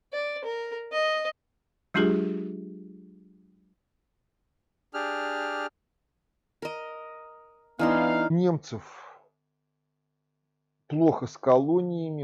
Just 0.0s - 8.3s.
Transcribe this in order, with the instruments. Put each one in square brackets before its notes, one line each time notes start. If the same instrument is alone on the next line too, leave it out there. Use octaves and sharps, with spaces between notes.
[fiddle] D5
A#4
D#5
[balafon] F#3 G#3 D4 F4 G4 G#4
[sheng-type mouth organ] D4 G4 G#4 F6
[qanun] A#4 D#5
[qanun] E3 D4 C6 [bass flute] B3 [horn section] D#4 F5